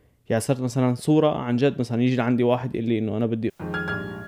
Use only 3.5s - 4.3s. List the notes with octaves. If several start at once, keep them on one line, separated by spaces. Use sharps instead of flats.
F2 D#3 G#3
F6 G#6
A#1 G#2 G3 F6 G#6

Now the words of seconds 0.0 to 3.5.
يعني صرت مثلا صورة عن جد مثلا يجي لعندي واحد يقول لي إنه أنا بدي